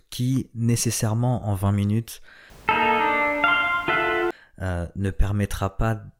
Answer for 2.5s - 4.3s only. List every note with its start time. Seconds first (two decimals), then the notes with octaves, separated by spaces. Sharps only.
2.69 A#3 D#4 A4
3.00 D4
3.44 F5 C6
3.88 F4 A4 E5 F#5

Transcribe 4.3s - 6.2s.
euh, ne permettra pas